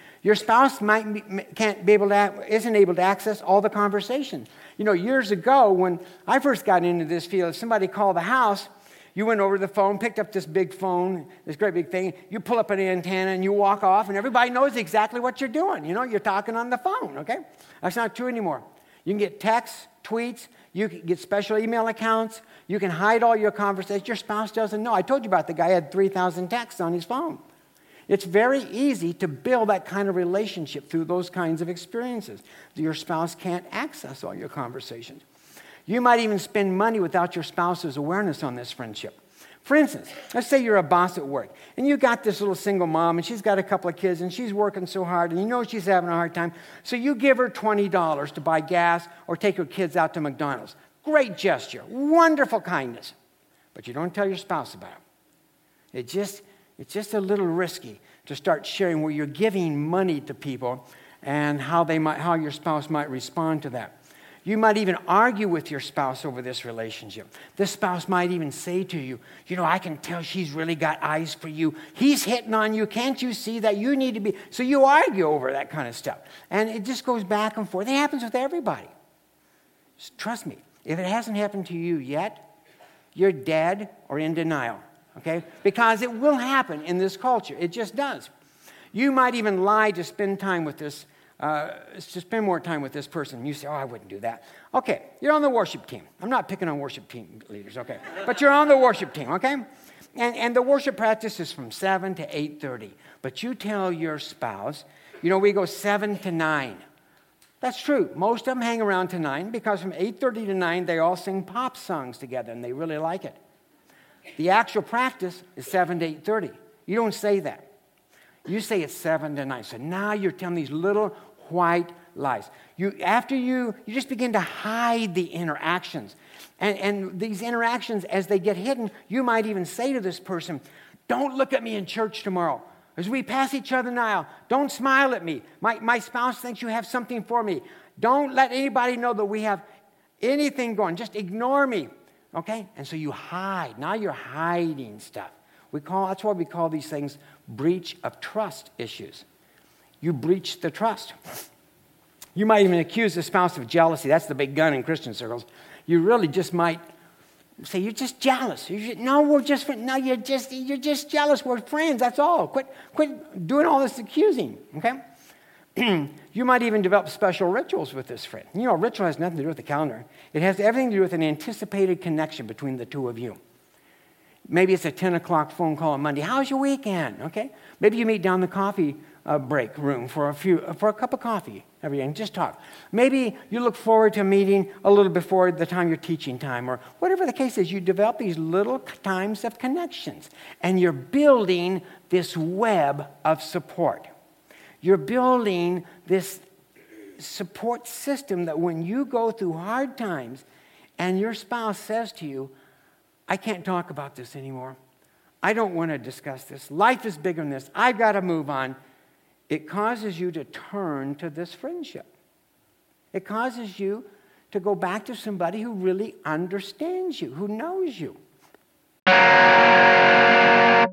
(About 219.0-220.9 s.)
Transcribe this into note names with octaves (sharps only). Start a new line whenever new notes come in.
F#3 A#3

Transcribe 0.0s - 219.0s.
Your spouse might be, can't be able to, isn't able to access all the conversation. You know, years ago when I first got into this field, somebody called the house, you went over to the phone, picked up this big phone, this great big thing, you pull up an antenna and you walk off, and everybody knows exactly what you're doing. You know, you're talking on the phone, okay? That's not true anymore. You can get texts, tweets, you can get special email accounts, you can hide all your conversations. Your spouse doesn't know. I told you about the guy had 3,000 texts on his phone. It's very easy to build that kind of relationship through those kinds of experiences. Your spouse can't access all your conversations. You might even spend money without your spouse's awareness on this friendship. For instance, let's say you're a boss at work and you got this little single mom and she's got a couple of kids and she's working so hard and you know she's having a hard time. So you give her $20 to buy gas or take her kids out to McDonald's. Great gesture, wonderful kindness. But you don't tell your spouse about it. It just, it's just a little risky to start sharing where you're giving money to people and how, they might, how your spouse might respond to that. You might even argue with your spouse over this relationship. This spouse might even say to you, You know, I can tell she's really got eyes for you. He's hitting on you. Can't you see that? You need to be. So you argue over that kind of stuff. And it just goes back and forth. It happens with everybody. Just trust me. If it hasn't happened to you yet, you're dead or in denial, okay? Because it will happen in this culture. It just does. You might even lie to spend time with this uh, to spend more time with this person. You say, oh, I wouldn't do that. Okay, you're on the worship team. I'm not picking on worship team leaders, okay? But you're on the worship team, okay? And, and the worship practice is from 7 to 8.30. But you tell your spouse, you know, we go 7 to 9. That's true. Most of them hang around to 9 because from 8.30 to 9, they all sing pop songs together and they really like it. The actual practice is 7 to 8.30. You don't say that. You say it's 7 to 9. So now you're telling these little white lies. You, after you, you just begin to hide the interactions. And, and these interactions, as they get hidden, you might even say to this person, Don't look at me in church tomorrow. As we pass each other in aisle, don't smile at me. My, my spouse thinks you have something for me. Don't let anybody know that we have anything going. Just ignore me. Okay? And so you hide. Now you're hiding stuff. We call, that's why we call these things breach of trust issues. You breach the trust. You might even accuse the spouse of jealousy. That's the big gun in Christian circles. You really just might say, You're just jealous. You should, no, we're just, no, you're just, you're just jealous. We're friends. That's all. Quit, quit doing all this accusing, okay? you might even develop special rituals with this friend. You know, a ritual has nothing to do with the calendar, it has everything to do with an anticipated connection between the two of you. Maybe it's a 10 o'clock phone call on Monday. How's your weekend? Okay. Maybe you meet down the coffee uh, break room for a few for a cup of coffee every day and just talk. Maybe you look forward to meeting a little before the time your teaching time or whatever the case is. You develop these little times of connections and you're building this web of support. You're building this support system that when you go through hard times and your spouse says to you, I can't talk about this anymore. I don't want to discuss this. Life is bigger than this. I've got to move on it causes you to turn to this friendship. It causes you to go back to somebody who really understands you, who knows you.